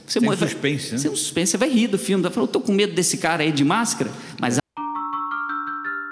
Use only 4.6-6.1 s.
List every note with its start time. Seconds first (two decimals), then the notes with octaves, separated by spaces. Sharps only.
4.77 D4 A#5 D6
4.95 C#6 E6
5.13 D4 C#6 E6
5.31 D6 F6
5.49 D4 E6 G6
5.67 E6 G6
5.85 G4 F6 A6